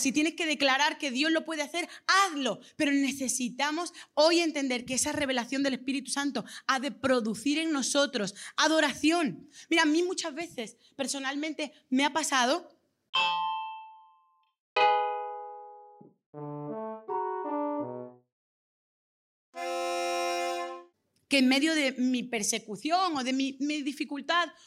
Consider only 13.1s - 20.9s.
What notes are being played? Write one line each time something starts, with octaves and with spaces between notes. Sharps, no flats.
A5 C6
G#4 B4 D#5
D3
A3
F#4 G#4 A#5 B5
D4
B2
C4 F4